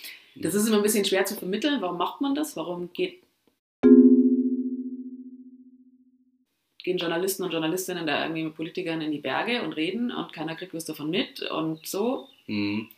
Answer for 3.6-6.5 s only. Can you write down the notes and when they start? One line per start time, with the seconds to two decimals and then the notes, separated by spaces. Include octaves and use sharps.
3.83 B3 C4 F4 G#4